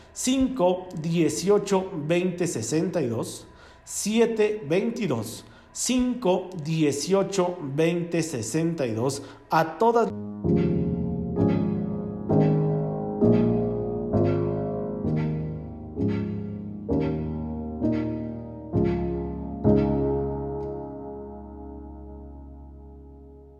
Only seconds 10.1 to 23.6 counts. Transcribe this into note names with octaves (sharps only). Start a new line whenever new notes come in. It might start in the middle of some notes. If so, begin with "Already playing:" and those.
Already playing: G#2
F1 D#2 C#3 F3 G#3
G#1 G#2 F3 C#4 G#4
G#1 G#2 D#3 G#3 C#4
A#1 A#2 G#3 D#4 G#4
G#1 G#2 G#3 F4
D#2 D#3 A#3
G#2 F3 C#4 G#4
D#2 D#3 C#4 A#4
A#2 A#3 D#4
C#2 C#3 F3
C#2 C#3 G#3 D#4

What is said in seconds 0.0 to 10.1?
518 2062 722 518 2062 a todas